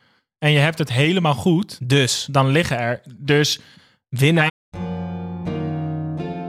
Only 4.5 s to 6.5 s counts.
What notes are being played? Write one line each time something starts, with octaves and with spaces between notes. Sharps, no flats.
F#2 F3 A#3
F#2 D#3 A#3 D#4
F3 C4 F4 A4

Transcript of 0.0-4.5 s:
en je hebt het helemaal goed, Dus, dan liggen er dus winnaar...